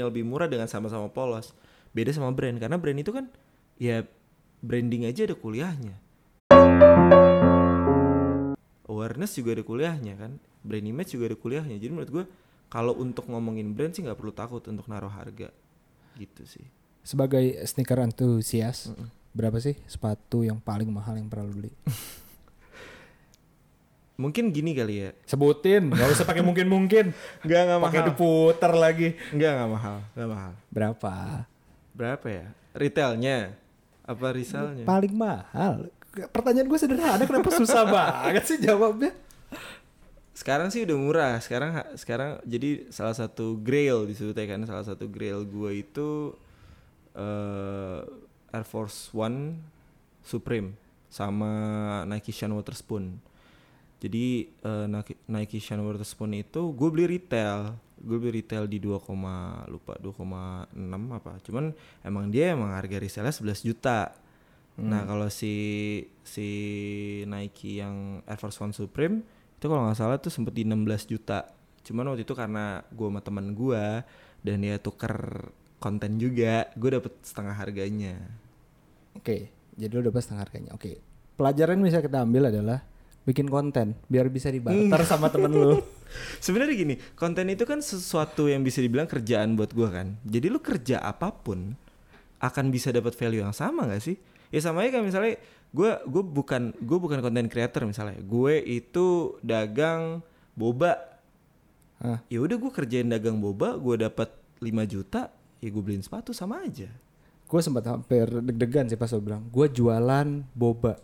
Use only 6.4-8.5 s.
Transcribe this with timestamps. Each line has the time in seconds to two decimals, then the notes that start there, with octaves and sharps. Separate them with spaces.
6.51 F2 C#5
6.81 D5
6.97 F3
7.11 C#5
7.42 F2
7.87 C#3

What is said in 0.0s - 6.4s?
yang lebih murah dengan sama-sama polos. Beda sama brand, karena brand itu kan ya branding aja ada kuliahnya